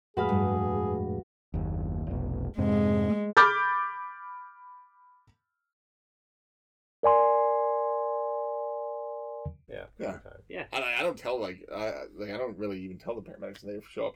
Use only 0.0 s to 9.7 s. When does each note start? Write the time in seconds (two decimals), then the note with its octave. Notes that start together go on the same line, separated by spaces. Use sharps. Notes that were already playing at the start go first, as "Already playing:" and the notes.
0.17 F2 A2 G#3 F#4 G#4 B4 F5
0.29 G2
1.54 F#1 D#2
2.07 F1 B1
2.58 F2 G#2 C3 G#3
3.37 B5 D6 F6 G6 A6
7.03 A#4 D5 G#5 C6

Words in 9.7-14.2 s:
Yeah. Yeah. time. Yeah. And I, I don't tell like I like I don't really even tell the paramedics when they show up.